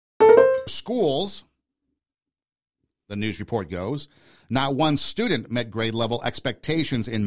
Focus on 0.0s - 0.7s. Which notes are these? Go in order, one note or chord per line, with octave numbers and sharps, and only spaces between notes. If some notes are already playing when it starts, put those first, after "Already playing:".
A4
A#4
C5